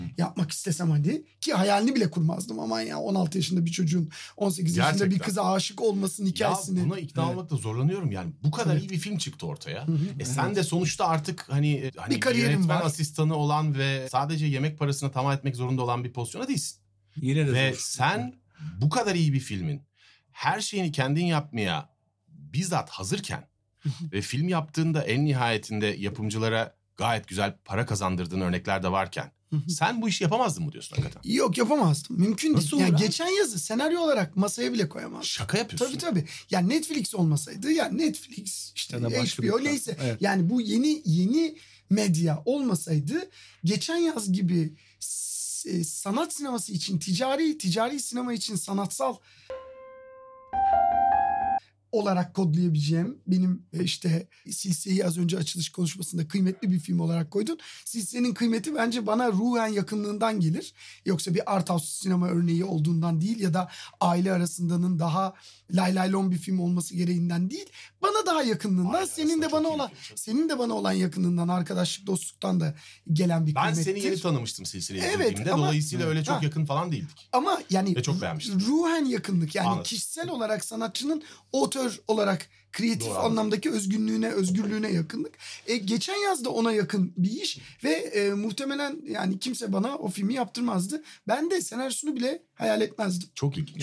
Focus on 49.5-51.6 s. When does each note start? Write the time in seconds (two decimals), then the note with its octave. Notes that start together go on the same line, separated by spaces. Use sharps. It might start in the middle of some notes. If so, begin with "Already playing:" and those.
Already playing: C5
50.53 G5
50.73 F5
50.92 G5
51.12 G#5
51.41 G5